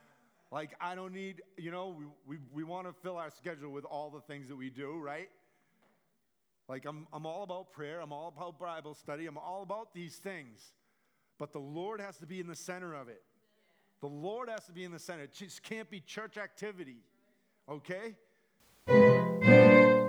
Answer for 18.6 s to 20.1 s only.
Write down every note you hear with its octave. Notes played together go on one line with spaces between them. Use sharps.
C3 F3 G#3 B4
A#2 G3 B3 D4 C5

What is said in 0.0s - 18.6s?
like I don't need, you know, we, we, we want to fill our schedule with all the things that we do, right? Like, I'm, I'm all about prayer, I'm all about Bible study, I'm all about these things. But the Lord has to be in the center of it. The Lord has to be in the center. It just can't be church activity, okay?